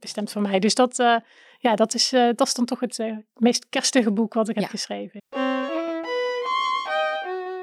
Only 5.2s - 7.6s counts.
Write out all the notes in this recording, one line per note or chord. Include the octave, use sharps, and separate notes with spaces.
C4 C#5
E4
B4 B5
C6 C#6
D#5 G5
F#4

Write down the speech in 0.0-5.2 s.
Bestemd voor mij. Dus dat, ja, dat, is, dat is dan toch het meest kerstige boek wat ik heb geschreven.